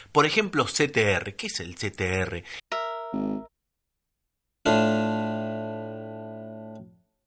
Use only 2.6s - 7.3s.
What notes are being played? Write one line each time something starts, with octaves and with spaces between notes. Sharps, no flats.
A#4 E5
G#1
A2 D4 F4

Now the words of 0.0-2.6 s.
Por ejemplo, CTR. ¿Qué es el CTR?